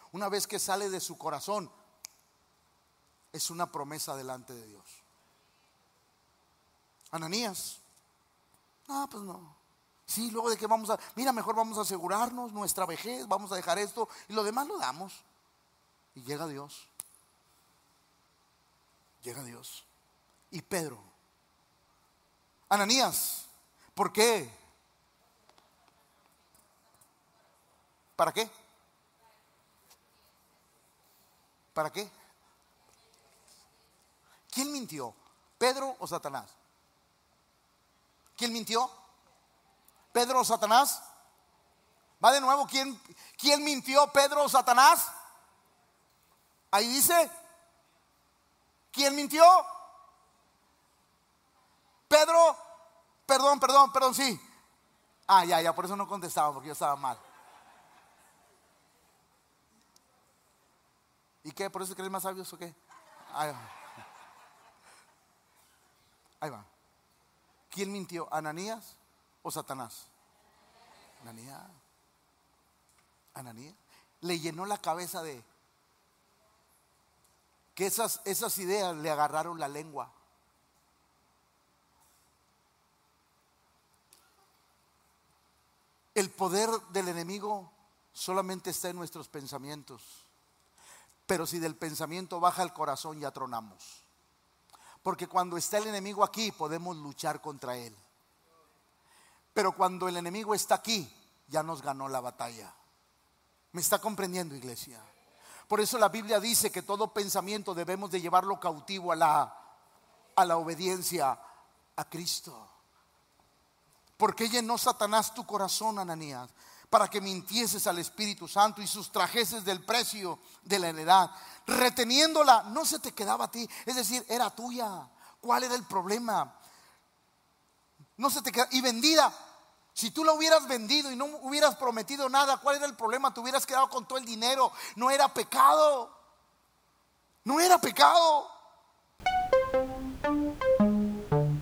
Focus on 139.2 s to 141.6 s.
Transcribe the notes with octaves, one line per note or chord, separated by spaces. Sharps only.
F#5
C5
C4
D4
C5
G#3
D3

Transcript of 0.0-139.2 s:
Una vez que sale de su corazón, es una promesa delante de Dios. Ananías. Ah, pues no. Sí, luego de que vamos a, mira, mejor vamos a asegurarnos nuestra vejez, vamos a dejar esto y lo demás lo damos. Y llega Dios. Llega Dios. Y Pedro. Ananías, ¿por qué? ¿Para qué? ¿Para qué? ¿Quién mintió? ¿Pedro o Satanás? ¿Quién mintió? ¿Pedro o Satanás? Va de nuevo, ¿quién, quién mintió? ¿Pedro o Satanás? Ahí dice, ¿quién mintió? Pedro, perdón, perdón, perdón, sí. Ah, ya, ya, por eso no contestaba, porque yo estaba mal. ¿Y qué? ¿Por eso crees más sabios o qué? Ahí va. Ahí va. ¿Quién mintió? ¿Ananías o Satanás? Ananías. Ananías. Le llenó la cabeza de que esas, esas ideas le agarraron la lengua. El poder del enemigo solamente está en nuestros pensamientos. Pero si del pensamiento baja el corazón ya tronamos. Porque cuando está el enemigo aquí podemos luchar contra él. Pero cuando el enemigo está aquí ya nos ganó la batalla. ¿Me está comprendiendo iglesia? Por eso la Biblia dice que todo pensamiento debemos de llevarlo cautivo a la, a la obediencia a Cristo. ¿Por qué llenó Satanás tu corazón, Ananías? para que mintieses al Espíritu Santo y sustrajeses del precio de la heredad. Reteniéndola, no se te quedaba a ti, es decir, era tuya. ¿Cuál era el problema? No se te quedaba, y vendida. Si tú la hubieras vendido y no hubieras prometido nada, ¿cuál era el problema? Te hubieras quedado con todo el dinero. No era pecado. No era pecado.